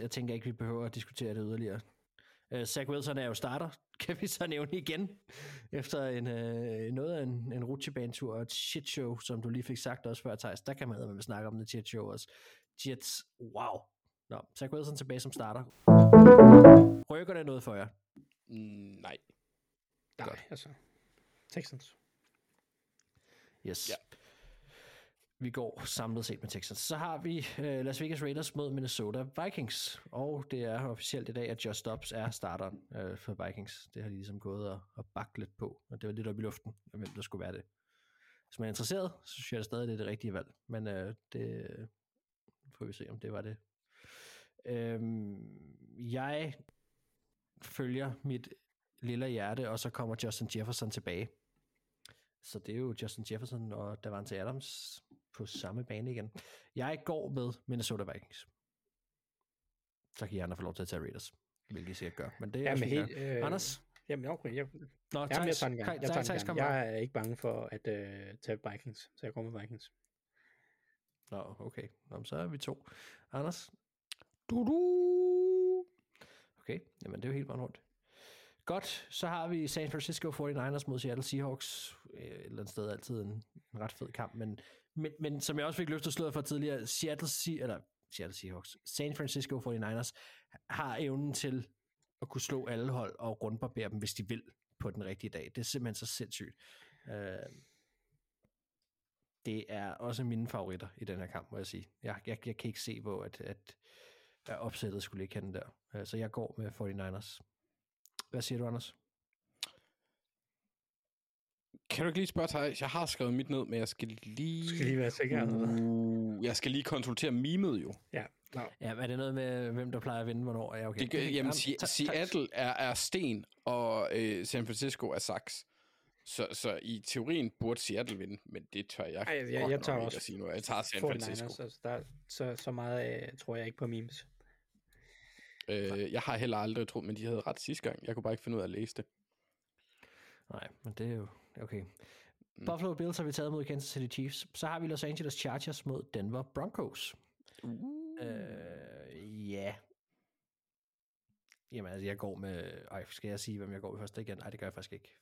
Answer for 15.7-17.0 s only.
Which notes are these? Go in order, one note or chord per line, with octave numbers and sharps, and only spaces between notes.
A2 E3
E2 A3
B3
B2 A3 C#4
B3 D4
A1 C#4 E4